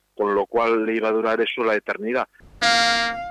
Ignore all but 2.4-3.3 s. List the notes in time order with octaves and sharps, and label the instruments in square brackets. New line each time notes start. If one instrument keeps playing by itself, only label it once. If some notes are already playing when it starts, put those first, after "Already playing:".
[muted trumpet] A#3 [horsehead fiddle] F5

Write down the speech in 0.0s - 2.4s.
con lo cual le iba a durar eso la eternidad.